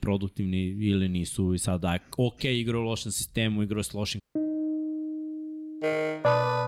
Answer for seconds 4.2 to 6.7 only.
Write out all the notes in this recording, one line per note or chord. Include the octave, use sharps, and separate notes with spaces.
D#4
D#3
B2 B4 D5 A5 D#6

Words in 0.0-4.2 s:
produktivni ili nisu i sad da je ok, igrao u lošem sistemu, igrao s lošim